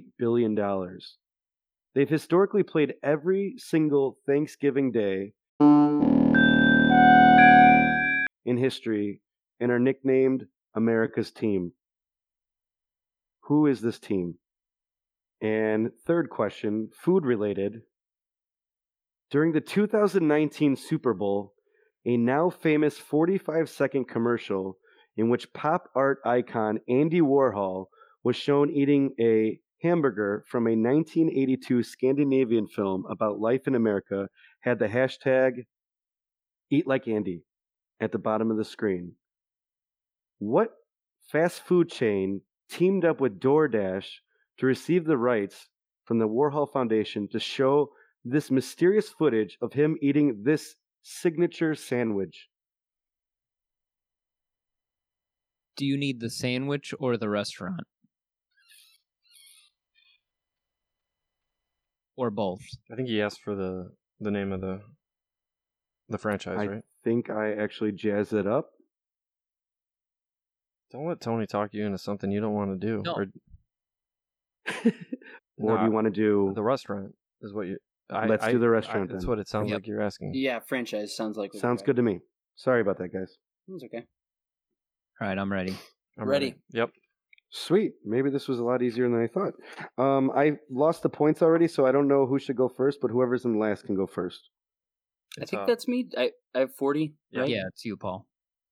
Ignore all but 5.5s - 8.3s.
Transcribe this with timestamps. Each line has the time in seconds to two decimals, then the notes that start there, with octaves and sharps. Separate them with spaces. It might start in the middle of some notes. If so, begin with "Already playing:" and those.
5.60 D3
6.00 D#1
6.34 G6
6.92 F#5
7.38 G#6 D7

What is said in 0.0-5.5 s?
billion. They've historically played every single Thanksgiving day